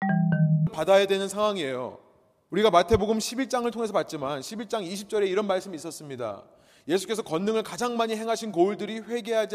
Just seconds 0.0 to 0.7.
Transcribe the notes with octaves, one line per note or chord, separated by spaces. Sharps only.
G3
E3
D#3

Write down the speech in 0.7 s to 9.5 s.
받아야 되는 상황이에요. 우리가 마태복음 11장을 통해서 봤지만 11장 20절에 이런 말씀이 있었습니다. 예수께서 권능을 가장 많이 행하신 고울들이 회개하지